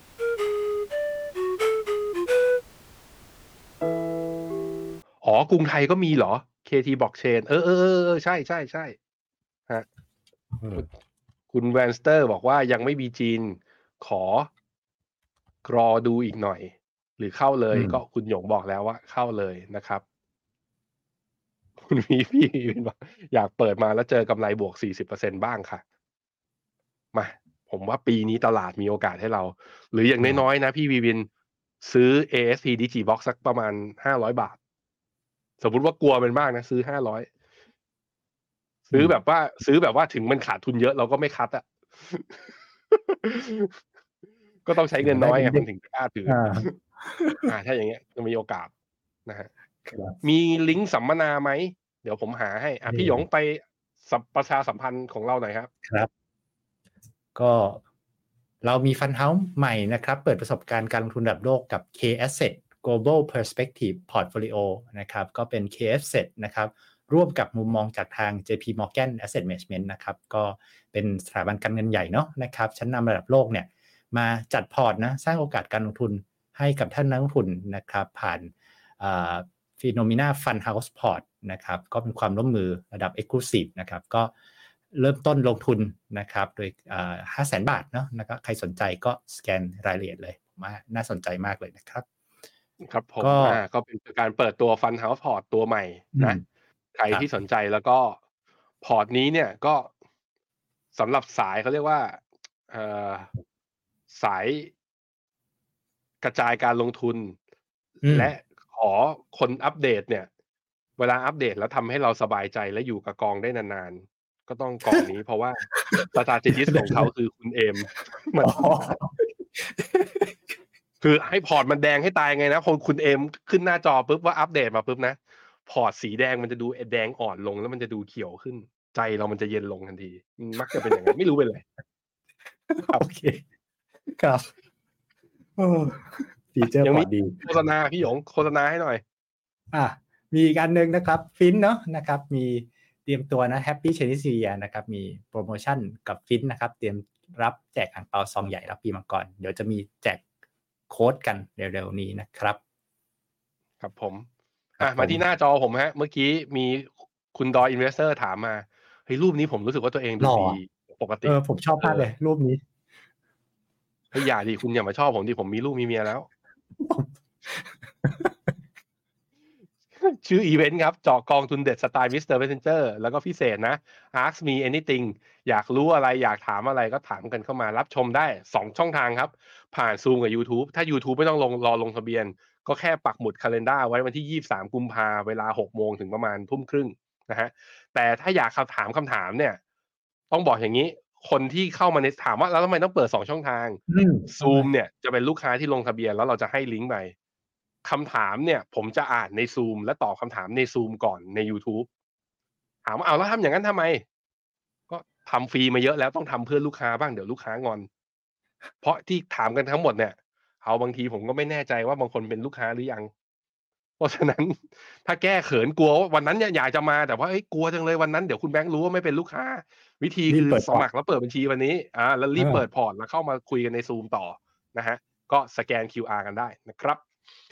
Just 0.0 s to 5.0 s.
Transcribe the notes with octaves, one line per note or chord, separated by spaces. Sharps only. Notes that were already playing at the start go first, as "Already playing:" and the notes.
A#4
G#4
D5
F#4
A4
G#4
F4
B4
E3 A4 B4 E5
G4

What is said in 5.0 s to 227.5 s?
อ๋อกรุงไทยก็มีเหรอ KT Blockchain เออเออเออเออใช่ใช่ใช่ ฮะเออคุณแวนสเตอร์บอกว่ายังไม่มีจีนขอกรอดูอีกหน่อยหรือเข้าเลยก็คุณหยงบอกแล้วว่า เข้าเลยนะครับคุณมีพี่บอกอยากเปิดมาแล้วเจอกำไรบวก 40%บ้างค่ะ มาผมว่าปีนี้ตลาดมีโอกาสให้เราหรืออย่างน้อยๆนะพี่วีวิน ซื้อ ASP Digibox สักประมาณ 500 บาท สมมุติว่ากลัวเป็นมากนะซื้อ500 ซื้อแบบว่า ซื้อแบบว่าถึงมันขาดทุนเยอะเราก็ไม่คัดอะก็ต้องใช้เงินน้อยไงมันถึงจะกล้าถืออ่าอ่าถ้าอย่างเงี้ยจะมีโอกาสนะฮะครับมีลิงก์สัมมนาไหมเดี๋ยวผมหาให้ อะมีพี่หยงไปสัมประชาสัมพันธ์ของเราหน่อยครับ ครับก็ เรามีฟันเฮาส์ใหม่นะครับ เปิดประสบการณ์การลงทุนระดับโลกกับ K Asset Global Perspective Portfolio นะครับก็เป็น K Asset นะครับ ร่วมกับมุมมองจากทาง JP Morgan Asset Management นะครับก็ เป็นสถาบันการเงินใหญ่เนาะนะครับชั้นนำระดับโลกเนี่ยมาจัดพอร์ตนะสร้างโอกาสการลงทุนให้กับท่านนักลงทุนนะครับผ่าน FINNOMENA Fund House Port นะครับก็เป็นความร่วมมือระดับ Exclusive นะครับก็ เริ่มต้นลงทุนนะครับโดยห้าแสนบาทเนาะนะครับใครสนใจก็สแกนรายละเอียดเลยผมว่าน่าสนใจมากเลยนะครับ ครับผมก็อ่าก็เป็นการเปิดตัว Fund House Port ตัวใหม่ นะอืมใครครับที่สนใจแล้วก็พอร์ตนี้เนี่ยก็สำหรับสายเขาเรียกว่าเอ่อสายกระจายการลงทุนอืมและขอคนอัปเดตเนี่ยเวลาอัปเดตแล้วทำให้เราสบายใจและอยู่กับกองได้นานๆ ก็ต้องกองนี้เพราะว่า Strategist ของเขาคือคุณเอม มันอ๋อคือให้พอร์ตมันแดงให้ตายไงนะคนคุณเอมขึ้นหน้าจอปุ๊บว่าอัปเดตมาปุ๊บนะพอร์ตสีแดงมันจะดูแดงอ่อนลงแล้วมันจะดูเขียวขึ้นใจเรามันจะเย็นลงทันที มันมักจะเป็นอย่างนั้นไม่รู้เป็นไรโอเคครับโอ้ฟีเจอร์ยังพมีอร์ตดีโฆษณาพี่หยงโฆษณาให้หน่อยอะมีอีกอันหนึ่งนะครับ ฟินเนาะนะครับ มี เตรียมตัวนะแฮปปี้เชนิส e ียนะครับ มีโปรโมชั่น กับฟินนะครับ เตรียมรับแจกอ่างเปาซองใหญ่รับปีมังกร เดี๋ยวจะมีแจกโค้ดกันเร็วๆนี้นะครับครับผมครับอะมาผมที่หน้าจอผมฮะ เมื่อกี้มี คุณดอย Investor ถามมา เฮ้ยรูปนี้ผมรู้สึกว่าตัวเองดูหล่อดีปกติเออผมชอบมากเลย รูปนี้เฮ้ยอย่าดิคุณอย่ามาชอบผมดิผมมีลูกมีเมียแล้ว ชื่ออีเวนต์ครับเจาะกองทุนเด็ดสไตล์มิสเตอร์เ s นเจอร์แล้วก็พิเศษนะ Ask me anything อยากรู้อะไรอยากถามอะไรก็ถามกันเข้ามารับชมได้ 2 ช่องทางครับ ผ่าน Zoom กับ YouTube ถ้า YouTube ไม่ต้องลงรอลงทะเบียน ก็แค่ปักหมุดคาล endar ไว้วันที่ 23 กุมภาเวลา 6 โมงถึงประมาณทุ่มครึ่ง นะฮะแต่ถ้าอยากคำถามคำถามเนี่ยต้องบอกอย่างนี้ คนที่เข้ามาในถามว่าแล้วทำไมต้องเปิด2ช่องทางอืมซูมเนี่ยจะเป็นลูกค้าที่ลงทะเบียนแล้วเราจะให้ลิงก์ไป คำถามเนี่ย ผมจะอ่านในซูมและตอบคำถามในซูมก่อนใน YouTube ถามว่าเอาแล้วทำอย่างนั้นทำไมก็ทำฟรีมาเยอะแล้วต้องทำเพื่อลูกค้าบ้างเดี๋ยวลูกค้างอนเพราะที่ถามกันทั้งหมดเนี่ยเอาบางทีผมก็ไม่แน่ใจว่าบางคนเป็นลูกค้าหรือยังเพราะฉะนั้นถ้าแก้เขินกลัวว่าวันนั้นเนี่ยอยากจะมาแต่ว่าเอ้ยกลัวจังเลยวันนั้นเดี๋ยวคุณแบงค์รู้ว่าไม่เป็นลูกค้าวิธีคือสมัครแล้วเปิดบัญชีวันนี้อ่าแล้วรีบเออเปิดพอร์ตแล้วเข้ามาคุยกันในซูมต่อนะฮะ ก็สแกน QR กันได้นะครับ